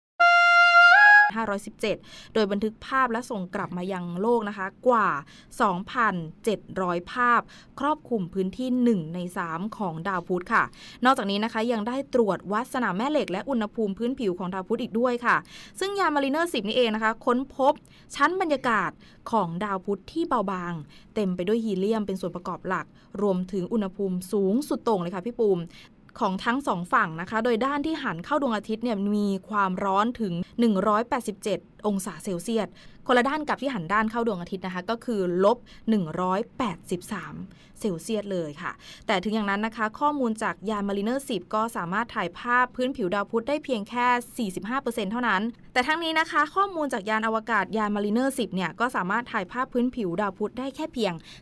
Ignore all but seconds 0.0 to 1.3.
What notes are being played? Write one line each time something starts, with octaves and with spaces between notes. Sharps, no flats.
F5
G#5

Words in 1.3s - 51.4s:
2517 โดยบันทึกภาพและส่งกลับมายังโลกนะคะกว่า 2,700 ภาพ ครอบคลุมพื้นที่ 1 ใน 3 ของดาวพุธค่ะ นอกจากนี้นะคะยังได้ตรวจวัดสนามแม่เหล็กและอุณหภูมิพื้นผิวของดาวพุธอีกด้วยค่ะ ซึ่งยานมารีเนอร์ 10 นี่เองนะคะ ค้นพบ ชั้นบรรยากาศของดาวพุธที่เบาบางเต็มไปด้วยฮีเลียมเป็นส่วนประกอบหลักรวมถึงอุณหภูมิสูงสุดโต่งเลยค่ะพี่ปูมของทั้งสองฝั่งนะคะ โดยด้านที่หันเข้าดวงอาทิตย์เนี่ยมีความร้อนถึง 187 องศาเซลเซียส คนละด้านกับที่หันด้านเข้าดวงอาทิตย์นะคะ ก็คือลบ 183 เซลเซียสเลยค่ะ แต่ถึงอย่างนั้นนะคะ ข้อมูลจากยานมารีเนอร์10 ก็สามารถถ่ายภาพพื้นผิวดาวพุธได้เพียงแค่ 45%เท่านั้น แต่ทั้งนี้นะคะ ข้อมูลจากยานอวกาศยานมารีเนอร์10 เนี่ย ก็สามารถถ่ายภาพพื้นผิวดาวพุธได้แค่เพียง